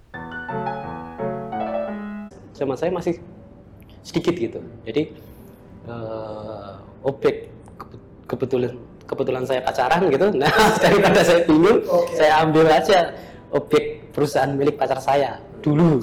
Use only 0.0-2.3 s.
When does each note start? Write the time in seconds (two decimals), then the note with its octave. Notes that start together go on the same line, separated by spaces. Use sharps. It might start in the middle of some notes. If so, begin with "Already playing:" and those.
0.14 E2 A6
0.32 F#6
0.48 C#3 F#3 A3 A5
0.66 G#5
0.83 E2
1.18 C#3 F#3 A3
1.52 A2 F#5
1.60 E5
1.66 D5
1.74 E5
1.87 G#3